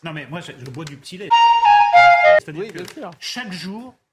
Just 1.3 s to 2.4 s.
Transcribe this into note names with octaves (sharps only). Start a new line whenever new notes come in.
A#5
A#5
G#5
F5
D#5